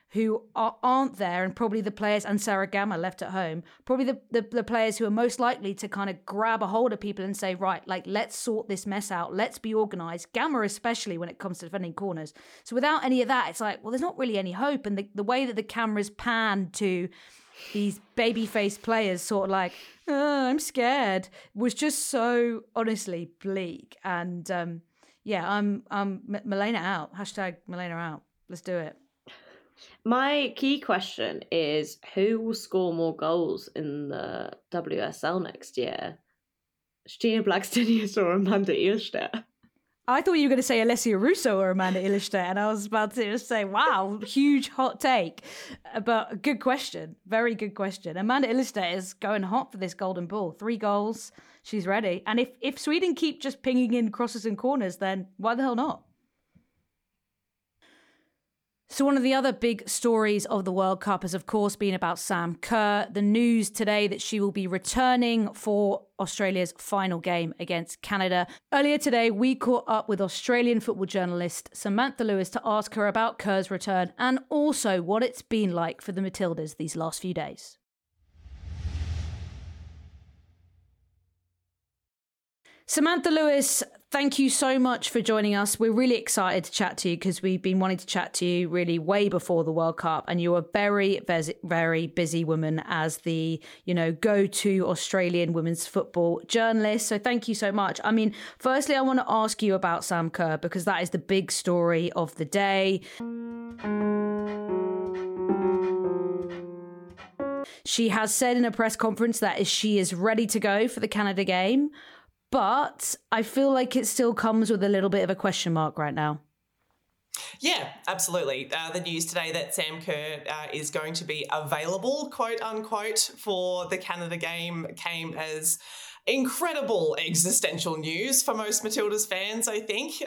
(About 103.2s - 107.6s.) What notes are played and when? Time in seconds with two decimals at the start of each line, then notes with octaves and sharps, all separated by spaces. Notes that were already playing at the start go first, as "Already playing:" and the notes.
Already playing: A#3
103.84 G#3
104.01 G#3
104.69 F#3
105.36 F#3
105.49 G3
105.62 F#3
106.04 F3
107.40 C#4